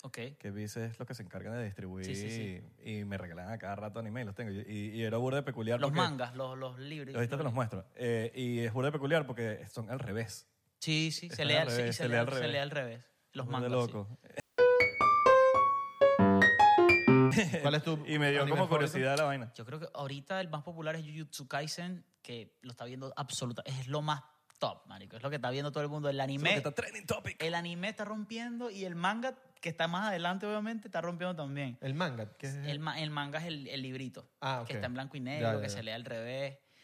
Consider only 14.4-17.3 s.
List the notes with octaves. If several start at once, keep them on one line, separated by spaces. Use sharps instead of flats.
B4
C#7
D6
C5
C#6
C#5
G2
A#6
G#5
F4
D7
C3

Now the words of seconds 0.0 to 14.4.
Ok. Que Viz es lo que se encarga de distribuir Sí, sí, sí. Y, y me regalan a cada rato anime y los tengo. Y, y era burda de peculiar Los porque- mangas, los, los libros. Ahorita te los muestro. Eh, y es burda de peculiar porque son al revés. Sí, sí, se lee, al revés, se, lee, al- revés. Los mangas. sí. loco.